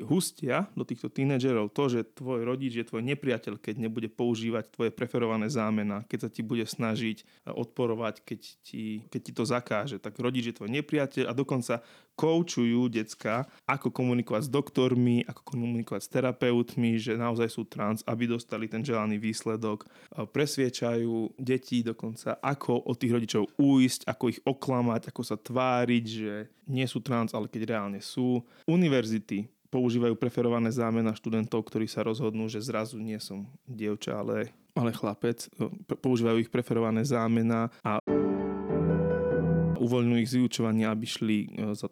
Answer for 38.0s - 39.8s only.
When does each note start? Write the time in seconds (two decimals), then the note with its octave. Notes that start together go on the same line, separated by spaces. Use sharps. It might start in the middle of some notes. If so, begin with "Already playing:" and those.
38.07 D2 D3 G3 A4
38.38 A4
38.69 E2 D3 G3 B3 A4
38.89 B4
39.10 B4
39.30 E1 E2 E3 G3 B4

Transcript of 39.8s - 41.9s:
uvoľňujú ich z vyučovania, aby šli e, za